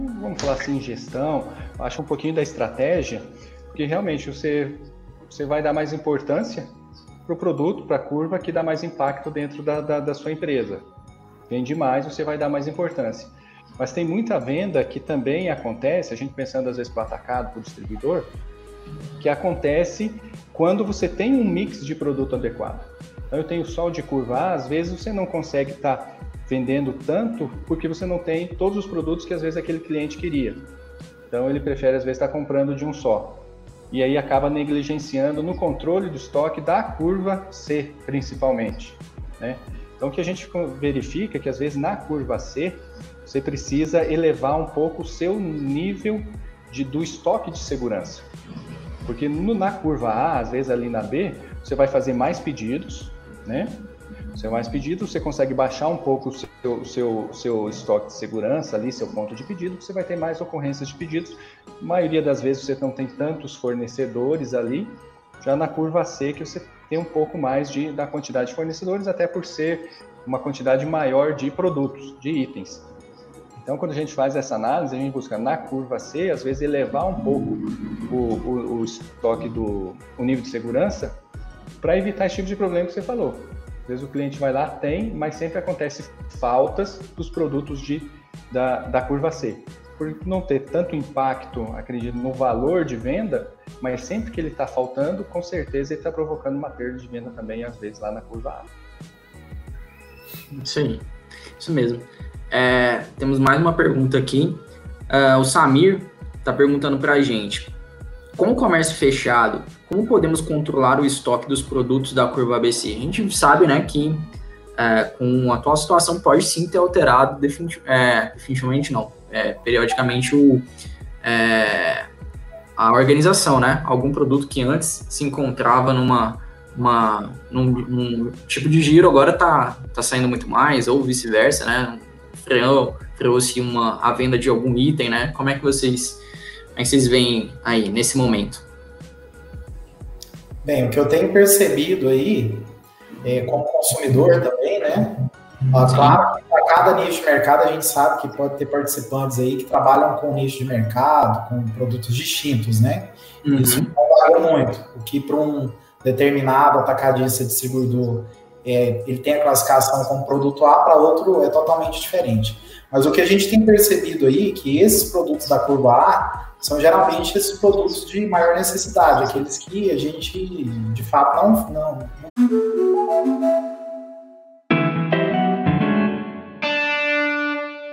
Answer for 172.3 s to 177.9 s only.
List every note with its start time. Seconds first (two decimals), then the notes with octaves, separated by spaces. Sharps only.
172.37 B3
172.51 A4
172.75 F#4
172.96 G#5
173.09 E5
173.25 C4
173.41 E5
174.71 D3 E3 A3 B3 E4
174.96 E3
175.12 F#3 E4 G4 C5 D#5 E5
175.31 F#3 B3 G4 F#5
175.66 F2 D3 E3 D#4
175.80 G#3 A3 C#4 D4 F#4 G#4
176.64 D4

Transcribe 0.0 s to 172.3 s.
vamos falar assim, gestão, acho um pouquinho da estratégia, porque realmente você, você vai dar mais importância para o produto, para a curva, que dá mais impacto dentro da, da, da sua empresa. Vende mais, você vai dar mais importância. Mas tem muita venda que também acontece, a gente pensando às vezes para o atacado, para o distribuidor, que acontece quando você tem um mix de produto adequado. Então, eu tenho sol de curva A, às vezes você não consegue estar tá vendendo tanto porque você não tem todos os produtos que às vezes aquele cliente queria. Então, ele prefere às vezes estar tá comprando de um só. E aí acaba negligenciando no controle do estoque da curva C, principalmente. Né? Então, o que a gente verifica é que às vezes na curva C, você precisa elevar um pouco o seu nível de, do estoque de segurança. Porque no, na curva A, às vezes ali na B, você vai fazer mais pedidos, né? Você mais pedidos, você consegue baixar um pouco o seu, seu, seu estoque de segurança ali, seu ponto de pedido, você vai ter mais ocorrências de pedidos. A maioria das vezes você não tem tantos fornecedores ali. Já na curva C, que você tem um pouco mais de, da quantidade de fornecedores, até por ser uma quantidade maior de produtos, de itens. Então, quando a gente faz essa análise, a gente busca na curva C, às vezes, elevar um pouco o, o, o estoque do o nível de segurança para evitar esse tipo de problema que você falou. Às vezes o cliente vai lá, tem, mas sempre acontece faltas dos produtos de, da, da curva C. Por não ter tanto impacto, acredito, no valor de venda, mas sempre que ele está faltando, com certeza ele está provocando uma perda de venda também, às vezes, lá na curva A. Sim, isso mesmo. É, temos mais uma pergunta aqui. Uh, o Samir está perguntando para a gente: com o comércio fechado, como podemos controlar o estoque dos produtos da curva ABC? A gente sabe, né, que é, com a atual situação pode sim ter alterado é, definitivamente não, é, periodicamente o, é, a organização, né? Algum produto que antes se encontrava numa uma, num, num tipo de giro agora tá, tá saindo muito mais ou vice-versa, né? Freou, freou-se uma, a venda de algum item, né? Como é que vocês, como é que vocês veem aí nesse momento? Bem, o que eu tenho percebido aí, é, como consumidor também, né? Claro, para cada nicho de mercado a gente sabe que pode ter participantes aí que trabalham com nicho de mercado, com produtos distintos, né? Uhum. Isso trabalhou muito, o que para um determinado atacadista distribuidor é, ele tem a classificação como produto A, para outro é totalmente diferente. Mas o que a gente tem percebido aí que esses produtos da curva A são geralmente esses produtos de maior necessidade, aqueles que a gente de fato não, não, não